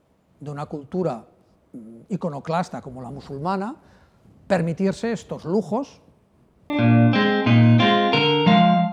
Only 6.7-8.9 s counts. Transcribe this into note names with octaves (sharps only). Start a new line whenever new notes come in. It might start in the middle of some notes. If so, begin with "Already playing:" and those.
Already playing: D4
A#2
G#3 C4
A#2 D#4
G#3 C4 F4
D3 A#4
F3 G#3 F5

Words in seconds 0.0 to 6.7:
de una cultura mm, iconoclasta como la musulmana, permitirse estos lujos,